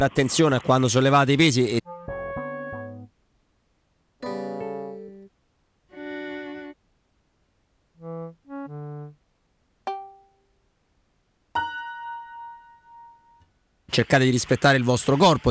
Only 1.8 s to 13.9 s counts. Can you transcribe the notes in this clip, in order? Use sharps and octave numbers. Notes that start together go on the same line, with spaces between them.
F3
F1 A2 C3 C#5
D3 B3 C4
G#2 B3
C#3 G3 B3 D5
A4
D4 F#4
E3
C#4
D3
G4
A#5 F#6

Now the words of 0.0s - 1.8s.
attenzione a quando sollevate i pesi e